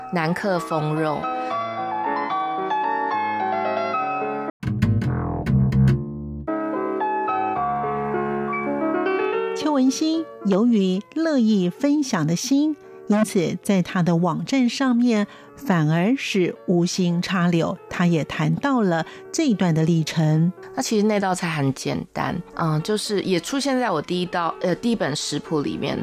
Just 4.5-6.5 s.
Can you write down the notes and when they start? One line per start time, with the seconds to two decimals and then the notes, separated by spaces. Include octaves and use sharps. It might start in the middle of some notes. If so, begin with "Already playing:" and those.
4.63 B1 G#2
4.82 G#1 A#2
5.01 E1 D3
5.46 D#1 C2
5.72 C2
5.88 D2 F4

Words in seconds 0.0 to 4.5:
南客风肉。